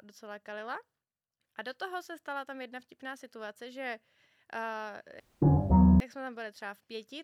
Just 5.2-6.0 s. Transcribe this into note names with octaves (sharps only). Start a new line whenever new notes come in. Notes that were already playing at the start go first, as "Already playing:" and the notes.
E1 F2 D3 C#4
G2
D#2 E3 F#3 B3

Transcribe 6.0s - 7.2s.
jak jsme tam byli třeba v pěti,